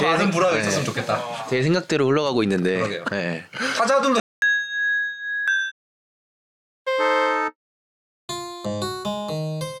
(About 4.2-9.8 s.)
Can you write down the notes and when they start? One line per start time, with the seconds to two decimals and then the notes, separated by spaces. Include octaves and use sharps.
4.42 G#6
5.48 G6
6.87 C5
6.99 D#4 A4
8.29 F4
8.65 G#2
8.82 F#4
9.05 G#3
9.29 D#3
9.61 C5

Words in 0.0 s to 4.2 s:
많은 생- 불화가 네. 있었으면 좋겠다. 제 생각대로 흘러가고 있는데. 그러게요. 네. 타자들도